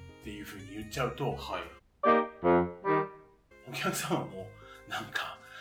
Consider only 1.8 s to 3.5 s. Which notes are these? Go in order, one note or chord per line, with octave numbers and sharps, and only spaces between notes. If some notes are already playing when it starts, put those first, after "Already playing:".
A#3 D#4 G4 D5
F2
D#3 G3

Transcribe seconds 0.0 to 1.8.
っていうふうに言っちゃうと、はい。